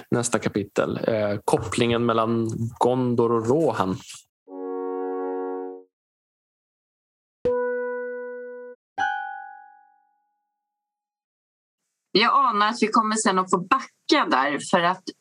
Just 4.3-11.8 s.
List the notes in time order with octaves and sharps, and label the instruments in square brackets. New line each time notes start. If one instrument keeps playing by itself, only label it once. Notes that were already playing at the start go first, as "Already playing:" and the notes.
[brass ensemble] C#4 F#4 A#4
[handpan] B4
[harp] G5 G#5 F#6 G6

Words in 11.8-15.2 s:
Jag anar att vi kommer sen att få backa där för att